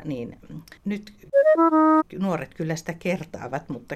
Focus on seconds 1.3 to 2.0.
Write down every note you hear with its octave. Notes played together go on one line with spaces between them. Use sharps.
C#5
D#5
E4
D#4